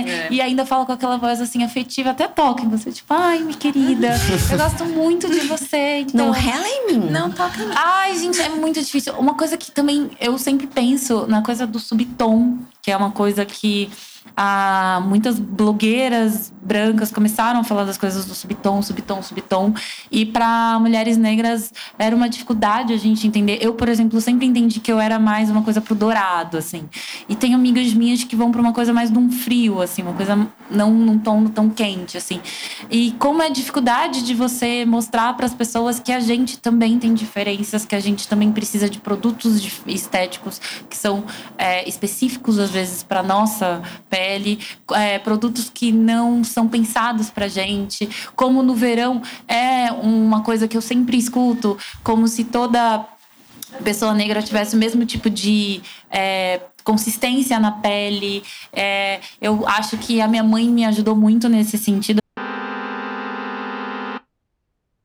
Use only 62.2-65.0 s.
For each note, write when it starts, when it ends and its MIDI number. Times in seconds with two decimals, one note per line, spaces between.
62.37 64.17 56
62.37 64.17 59
62.37 64.17 60
62.37 64.17 67
62.37 64.17 69
62.37 64.17 70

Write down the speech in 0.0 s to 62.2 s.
É. E ainda fala com aquela voz assim afetiva, até toca em você, tipo, ai, minha querida, eu gosto muito de você, então Não rela em mim. Não toca em Ai, gente, é muito difícil. Uma coisa que também eu sempre penso na coisa do subtom, que é uma coisa que ah, muitas blogueiras brancas começaram a falar das coisas do subtom, subtom, subtom. E para mulheres negras era uma dificuldade a gente entender. Eu, por exemplo, sempre entendi que eu era mais uma coisa pro dourado, assim. E tem amigas minhas que vão para uma coisa mais de um frio, assim, uma coisa não num tom tão quente, assim. E como é a dificuldade de você mostrar para as pessoas que a gente também tem diferenças, que a gente também precisa de produtos estéticos que são é, específicos às vezes para nossa pele, é, produtos que não são pensados pra gente, como no verão é uma coisa que eu sempre escuto, como se toda pessoa negra tivesse o mesmo tipo de é, consistência na pele. É, eu acho que a minha mãe me ajudou muito nesse sentido.